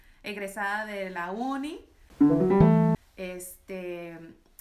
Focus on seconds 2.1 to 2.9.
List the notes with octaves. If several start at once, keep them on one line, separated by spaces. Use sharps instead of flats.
D3
E3
F#3
G3
E3 A3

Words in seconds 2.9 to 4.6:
este,